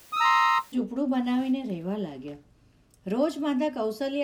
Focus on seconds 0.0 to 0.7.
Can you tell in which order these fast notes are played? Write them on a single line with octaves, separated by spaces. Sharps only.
D#6 E6 A#5 C6